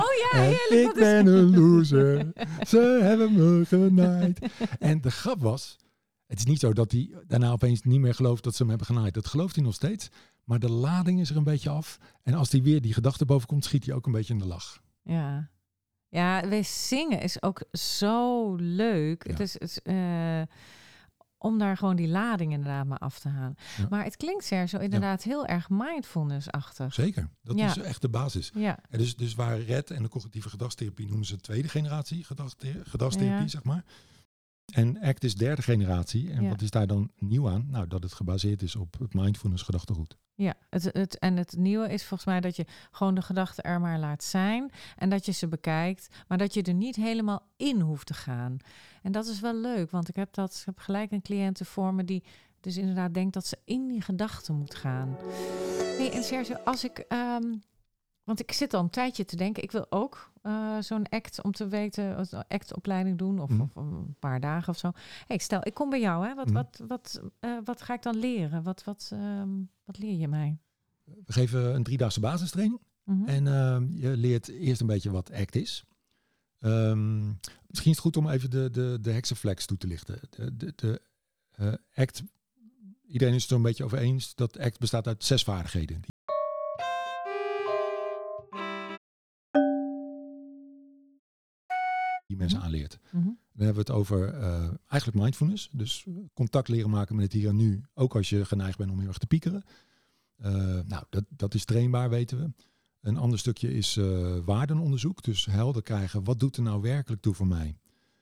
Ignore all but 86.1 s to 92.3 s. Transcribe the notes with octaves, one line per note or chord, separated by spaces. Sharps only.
D5 D#5 C#6
C5 F5
G4 G#4
D#5 E5 C6
G3 E4 C6
C#4 D5
F#5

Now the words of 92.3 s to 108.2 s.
je mensen aanleert. Mhm. Dan hebben we het over eh, eigenlijk mindfulness. Dus contact leren maken met het hier en nu. Ook als je geneigd bent om heel erg te piekeren. Eh, nou, dat, dat is trainbaar, weten we. Een ander stukje is eh, waardenonderzoek. Dus helder krijgen, wat doet er nou werkelijk toe voor mij?